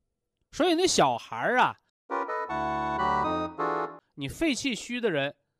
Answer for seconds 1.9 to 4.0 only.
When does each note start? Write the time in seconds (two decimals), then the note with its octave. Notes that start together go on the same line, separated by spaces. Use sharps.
2.10 C#4 F4 G4 A#4 B4
2.28 A4 B4 D#5
2.49 D2 E4 F#5 A5 C#6
2.98 D2 F#3 F#4 G4 B5 F#6
3.24 F2 D#4 D#6
3.59 E3 D4 F4 F#4 G#4 A4